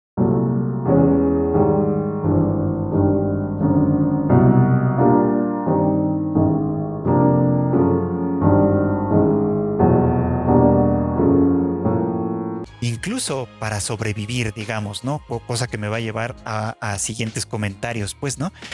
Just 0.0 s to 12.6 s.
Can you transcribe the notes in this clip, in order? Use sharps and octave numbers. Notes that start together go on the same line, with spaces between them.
C2 A#2 F#3 A3
E2 C#3 E3 G#3 C#4
G#2 D#3 G3
G#1 G2 E3
G#1 G2 D#3 G3
G#1 F#2 D3
C2 B2 F#3
A#2 G3 A#3 D4 F4
G2 D#3 G3 C4 D#4
A1 G#2 D#3
F2 C3 F3 A#3 D4
F#2 C#3 F3 A3
G#1 G2 D#3 G3
A1 G#2 D#3 G#3
F1 E2 B2 F#3
E2 B2 G3 A#3 D4
F#1 F#2 C#3 F3 A3
A2 F3 A#3 C#4